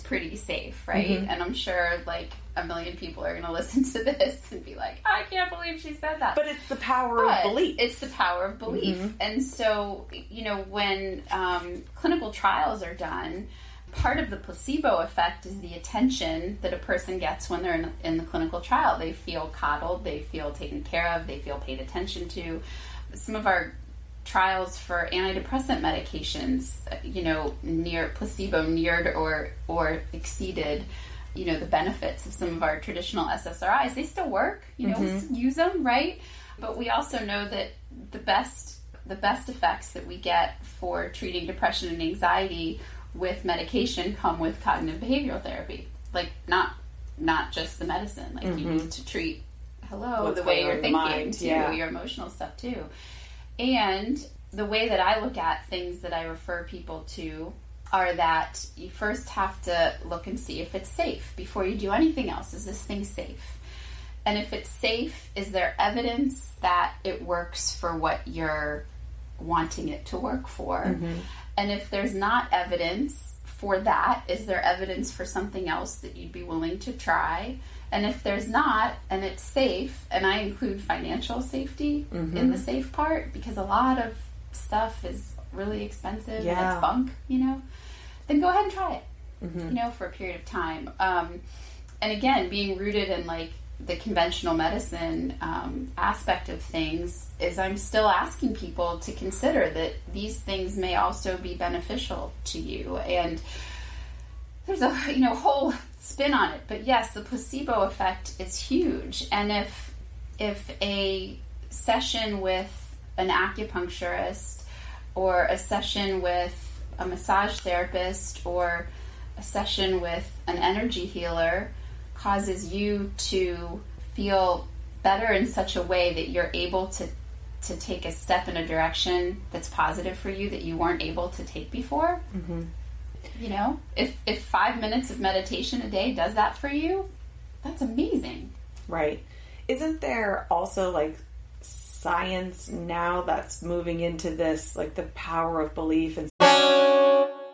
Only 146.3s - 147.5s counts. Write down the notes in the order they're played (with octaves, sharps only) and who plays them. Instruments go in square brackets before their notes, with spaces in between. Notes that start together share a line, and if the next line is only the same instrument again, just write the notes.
[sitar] C#4 D4 F#4